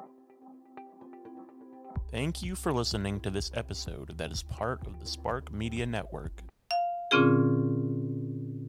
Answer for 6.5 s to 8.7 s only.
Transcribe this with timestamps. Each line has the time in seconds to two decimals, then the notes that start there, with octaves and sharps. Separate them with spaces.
6.71 F5
7.11 A#2 D3 C4 C#4 F4 G#4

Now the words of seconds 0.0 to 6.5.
Thank you for listening to this episode that is part of the Spark Media Network